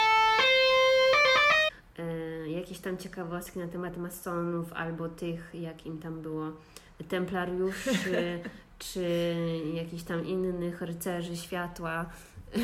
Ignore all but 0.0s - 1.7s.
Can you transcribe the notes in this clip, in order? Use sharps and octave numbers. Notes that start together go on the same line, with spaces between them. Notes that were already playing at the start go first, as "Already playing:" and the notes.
Already playing: A4
C5
D5
C5
D5
D#5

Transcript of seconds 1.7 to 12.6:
e, jakieś tam ciekawostki na temat masonów albo tych, jak im tam było, templariuszy, czy jakichś tam innych rycerzy światła,